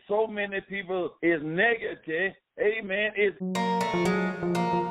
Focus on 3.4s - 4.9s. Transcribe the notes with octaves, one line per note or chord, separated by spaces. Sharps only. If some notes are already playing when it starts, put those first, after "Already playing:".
Already playing: F#3
A#3
A3
F3
F#3 G#3
F3
A#3
F3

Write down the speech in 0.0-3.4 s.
so many people is negative, amen, it's